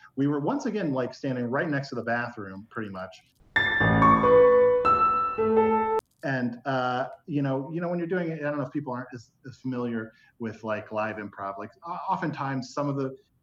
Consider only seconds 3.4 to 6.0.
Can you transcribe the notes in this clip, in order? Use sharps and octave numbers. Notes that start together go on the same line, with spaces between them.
A6
A1
C#6
B4
E6
A3
A4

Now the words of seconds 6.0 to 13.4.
And uh, you know, you know, when you're doing it, I don't know if people aren't as, as familiar with like live improv. Like oftentimes, some of the